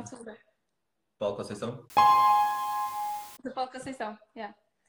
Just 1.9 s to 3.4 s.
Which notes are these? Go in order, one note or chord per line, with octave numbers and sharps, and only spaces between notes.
G#5 C6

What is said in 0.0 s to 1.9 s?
altura. Paulo Conceição?